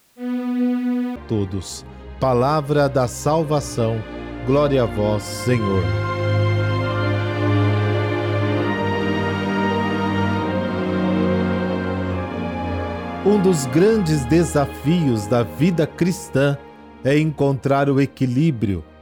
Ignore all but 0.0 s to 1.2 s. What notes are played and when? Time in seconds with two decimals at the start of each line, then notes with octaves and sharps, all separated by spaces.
0.15 B3
0.76 B3